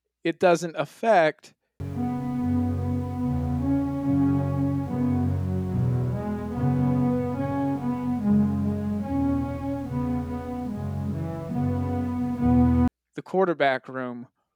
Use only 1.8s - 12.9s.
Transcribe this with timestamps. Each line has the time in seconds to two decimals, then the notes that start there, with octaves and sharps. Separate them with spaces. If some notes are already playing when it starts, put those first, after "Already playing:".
Already playing: F#2 C#3
1.97 B3
2.38 F#2 C#3
2.79 B3
3.21 E2 C#3
3.63 C#4
4.05 F#2 C#3
4.88 F#2 C#3 B3
5.30 F#3
5.72 E2 B2
6.13 G#3
6.54 F#2 C#3 B3
7.38 F#2 C#3 C#4
7.80 B3
8.21 F#2 C#3 G#3
8.63 G#3
9.05 E2 B2 C#4
9.87 E2 C#3 B3
10.30 B3
10.71 F#2 C#3 G#3
11.13 E3
11.55 F#2 C#3 B3
12.38 E2 B2 B3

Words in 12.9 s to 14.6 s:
the quarterback room.